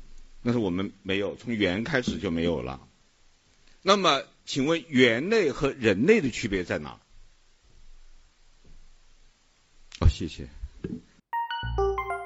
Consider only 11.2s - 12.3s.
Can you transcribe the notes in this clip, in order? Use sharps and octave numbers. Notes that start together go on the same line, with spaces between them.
A#5
F#6
A#1
G4
C6
F5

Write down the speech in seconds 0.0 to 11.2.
但是我们没有，从猿开始就没有了。那么，请问猿类和人类的区别在哪？哦，谢谢，